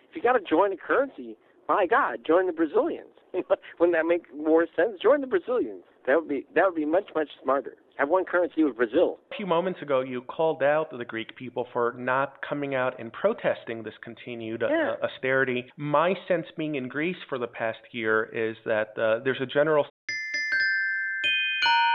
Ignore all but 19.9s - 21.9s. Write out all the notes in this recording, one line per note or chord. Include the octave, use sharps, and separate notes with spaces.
A6 C7
A6 C7
G6
A6
D#7 G7
A#5 F#6 D7 F#7